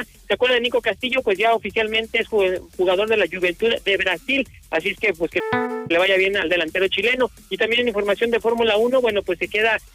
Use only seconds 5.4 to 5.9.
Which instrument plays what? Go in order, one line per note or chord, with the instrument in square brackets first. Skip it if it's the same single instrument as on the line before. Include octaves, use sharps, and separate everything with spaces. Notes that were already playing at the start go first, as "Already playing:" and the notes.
Already playing: [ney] A4
[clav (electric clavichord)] B3
[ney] A4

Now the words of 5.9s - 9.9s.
le vaya bien al delantero chileno. Y también en información de Fórmula 1, bueno, pues se queda